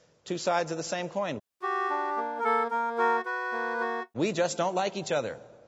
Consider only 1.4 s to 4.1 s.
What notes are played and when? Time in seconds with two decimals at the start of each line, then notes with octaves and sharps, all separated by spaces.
1.62 F#4 G4
1.90 D4
2.17 A#3
2.39 A#4
2.44 A#3 A4
2.70 A#3 A#4
2.98 F#4 A#4
3.25 F#4 B4
3.52 A#3
3.80 F#4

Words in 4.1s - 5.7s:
We just don't like each other.